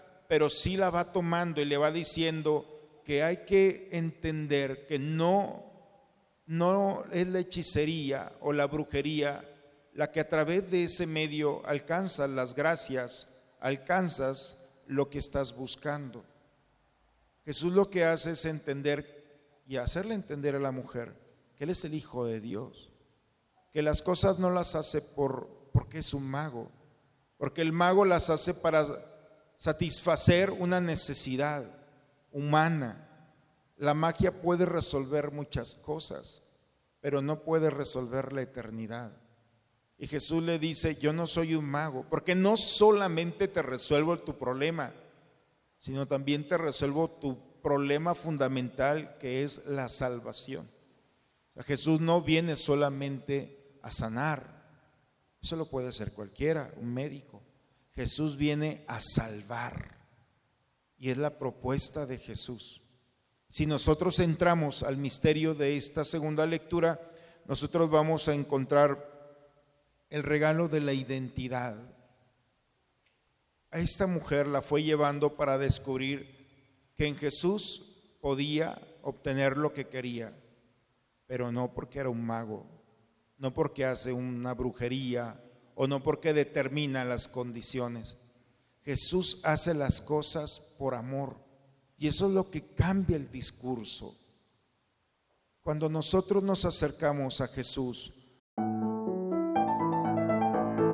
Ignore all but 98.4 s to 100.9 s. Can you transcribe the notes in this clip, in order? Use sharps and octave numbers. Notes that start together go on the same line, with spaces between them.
A2 F#5
A3
F#3
E4
A1 G5
A5
E3 B5
A5
A2 F#5
E5
A3 E5
G5
A1 F#5
E3 A4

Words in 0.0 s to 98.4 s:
pero sí la va tomando y le va diciendo que hay que entender que no, no es la hechicería o la brujería la que a través de ese medio alcanzas las gracias, alcanzas lo que estás buscando. Jesús lo que hace es entender y hacerle entender a la mujer que Él es el Hijo de Dios, que las cosas no las hace por, porque es un mago, porque el mago las hace para satisfacer una necesidad humana. La magia puede resolver muchas cosas, pero no puede resolver la eternidad. Y Jesús le dice, yo no soy un mago, porque no solamente te resuelvo tu problema, sino también te resuelvo tu problema fundamental que es la salvación. Jesús no viene solamente a sanar, eso lo puede hacer cualquiera, un médico. Jesús viene a salvar. Y es la propuesta de Jesús. Si nosotros entramos al misterio de esta segunda lectura, nosotros vamos a encontrar el regalo de la identidad. A esta mujer la fue llevando para descubrir que en Jesús podía obtener lo que quería, pero no porque era un mago, no porque hace una brujería o no porque determina las condiciones. Jesús hace las cosas por amor y eso es lo que cambia el discurso. Cuando nosotros nos acercamos a Jesús